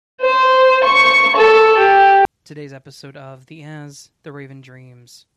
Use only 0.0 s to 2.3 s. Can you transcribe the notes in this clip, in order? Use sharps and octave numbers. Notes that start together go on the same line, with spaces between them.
C5
C#6
A4
G4